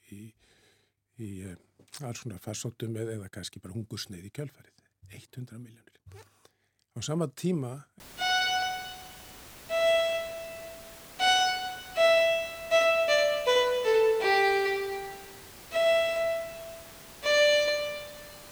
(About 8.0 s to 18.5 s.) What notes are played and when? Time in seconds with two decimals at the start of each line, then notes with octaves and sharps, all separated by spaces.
8.19 F#5
9.70 E5
11.20 F#5
11.96 E5
12.71 E5
13.08 D5
13.46 B4
13.84 A4
14.21 G4
15.73 E5
17.24 D5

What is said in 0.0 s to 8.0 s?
í, í uh, alls svona farsóttum eða, kannski bara hungursneið í kjölfarið 100 miljónir á sama tíma